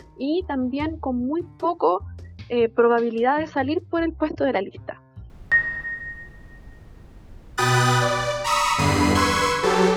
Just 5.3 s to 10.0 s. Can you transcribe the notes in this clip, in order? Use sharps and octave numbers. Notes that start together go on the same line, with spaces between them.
A#6
B2 G5 B5 D#6 F#6 A6
D5
A#5 B5 C#6 D#6 E6
E2 G2 D3 B5 C7 D#7
B4 C6 C#6 E6 G#6
F#3 G4 A4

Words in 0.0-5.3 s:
y también con muy poco eh, probabilidad de salir por el puesto de la lista.